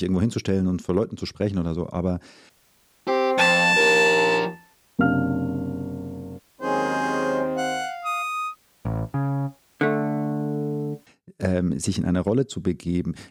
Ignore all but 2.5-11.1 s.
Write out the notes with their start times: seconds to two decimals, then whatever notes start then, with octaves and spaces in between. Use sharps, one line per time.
3.08 C4 G4
3.38 F2 A5
3.77 D#2 F3 A#4
4.99 F#1 C3 D4 F5 F6
6.61 D#2 D#3 F#3 G#3 C4 C#4 G#4 C5
7.57 F5 F#5
8.05 D#6
8.85 A1
9.14 C#3
9.81 D3 A3